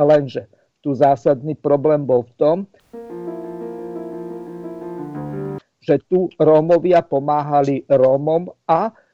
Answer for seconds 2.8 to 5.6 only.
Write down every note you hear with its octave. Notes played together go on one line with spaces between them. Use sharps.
A#3
F3
E4
F3
A#3
F3
E4
F3
A#3
F3
E4
F3
D3
D2
G3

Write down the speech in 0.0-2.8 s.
A lenže tu zásadný problém bol v tom,